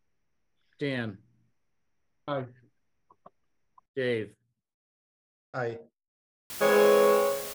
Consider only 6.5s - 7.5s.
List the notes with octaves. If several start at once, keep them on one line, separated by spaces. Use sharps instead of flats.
E3 G#3 C4 C#5